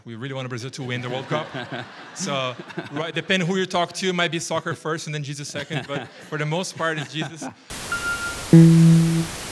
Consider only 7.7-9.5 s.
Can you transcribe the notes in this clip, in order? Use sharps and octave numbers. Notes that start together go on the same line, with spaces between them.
F6
E3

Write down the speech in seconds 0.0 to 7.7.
We really want Brazil to win the World Cup. so, right, depending who you talk to, it might be soccer first and then Jesus second. But for the most part, it's Jesus.